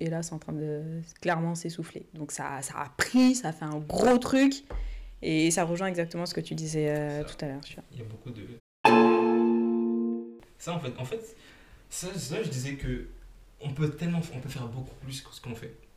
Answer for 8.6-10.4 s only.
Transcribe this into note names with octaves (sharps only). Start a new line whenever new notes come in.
A#3 F4 A4 G#5 A5